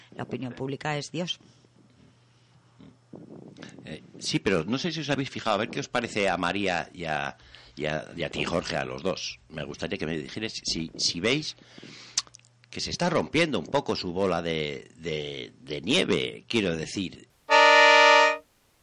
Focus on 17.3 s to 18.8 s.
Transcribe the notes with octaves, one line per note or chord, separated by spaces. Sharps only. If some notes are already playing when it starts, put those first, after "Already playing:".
D4 A#4 D#5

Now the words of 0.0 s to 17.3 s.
La opinión pública es Dios. Eh, sí, pero no sé si os habéis fijado, a ver qué os parece a María y a, y a, ti, Jorge, a los dos. Me gustaría que me dijerais si, si veis que se está rompiendo un poco su bola de, de, de nieve, quiero decir.